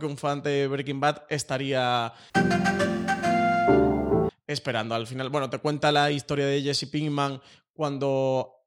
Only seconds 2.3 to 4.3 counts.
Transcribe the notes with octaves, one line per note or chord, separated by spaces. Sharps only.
G1 F2 C3 F3 G5
F5
G5
A1 A2 F3 C4 D5
G5
A2 F3 B3 F5
D2 C3 G3 D4 A4
A2 E3 A3 E4 G4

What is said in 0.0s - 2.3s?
que un fan de Breaking Bad estaría